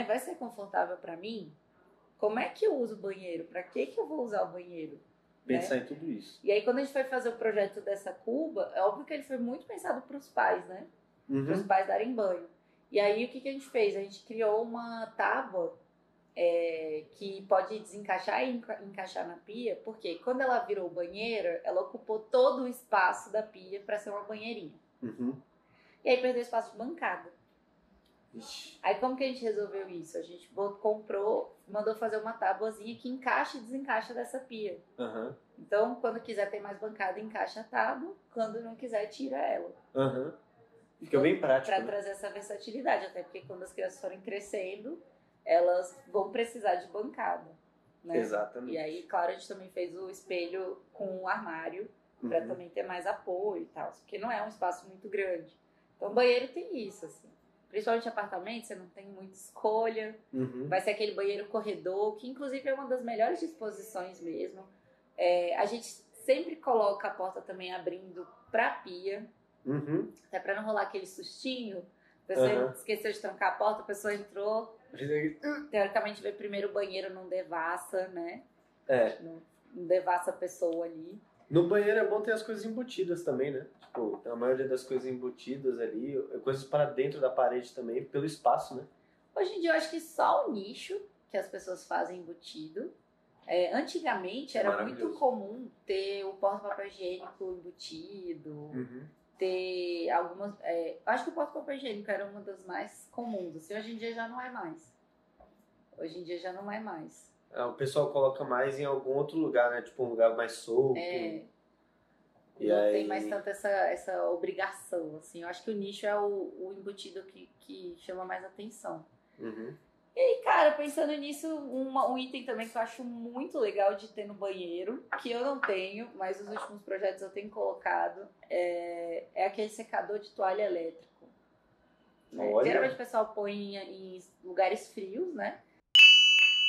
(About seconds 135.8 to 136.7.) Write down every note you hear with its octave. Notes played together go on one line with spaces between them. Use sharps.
F#7
E7
E7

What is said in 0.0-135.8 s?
Vai ser confortável pra mim? Como é que eu uso o banheiro? Pra que que eu vou usar o banheiro? Pensar em tudo isso. E aí quando a gente foi fazer o projeto dessa cuba, é óbvio que ele foi muito pensado para os pais, né? Para os Uhum. pais darem banho. E aí o que que a gente fez? A gente criou uma tábua é, que pode desencaixar e enca- encaixar na pia, porque quando ela virou banheira, ela ocupou todo o espaço da pia para ser uma banheirinha. Uhum. E aí perdeu espaço de bancada. Ixi. Aí como que a gente resolveu isso? A gente comprou, mandou fazer uma tábuazinha que encaixa e desencaixa dessa pia. Aham. Então, quando quiser ter mais bancada, encaixa a tábua. Quando não quiser, tira ela. Aham. Fica bem prático. Para né? trazer essa versatilidade, até porque quando as crianças forem crescendo, elas vão precisar de bancada. Né? Exatamente. E aí, claro, a gente também fez o espelho com o armário para Uhum. também ter mais apoio e tal, porque não é um espaço muito grande. Então, banheiro tem isso, assim. Principalmente apartamento, você não tem muita escolha. Uhum. Vai ser aquele banheiro corredor, que inclusive é uma das melhores disposições mesmo. É, a gente sempre coloca a porta também abrindo pra pia, Uhum. até pra não rolar aquele sustinho. A pessoa Aham. esqueceu de trancar a porta, a pessoa entrou, teoricamente veio primeiro o banheiro, não devassa, né? É. Não, não devassa a pessoa ali. No banheiro é bom ter as coisas embutidas também, né? Tipo, a maioria das coisas embutidas ali, coisas para dentro da parede também, pelo espaço, né? Hoje em dia eu acho que só o nicho que as pessoas fazem embutido. É, antigamente era muito comum ter o porta-papel higiênico embutido, Uhum. ter algumas. é, acho que o porta-papel higiênico era uma das mais comuns. Assim, hoje em dia já não é mais. Hoje em dia já não é mais. Ah, o pessoal coloca mais em algum outro lugar, né? Tipo, um lugar mais solto. É, E não aí... tem mais tanta essa, essa obrigação. Assim. Eu acho que o nicho é o, o embutido que, que chama mais atenção. Uhum. E, cara, pensando nisso, uma- um item também que eu acho muito legal de ter no banheiro, que eu não tenho, mas os últimos projetos eu tenho colocado, é, é aquele secador de toalha elétrico. né? Geralmente o pessoal põe em, em lugares frios, né?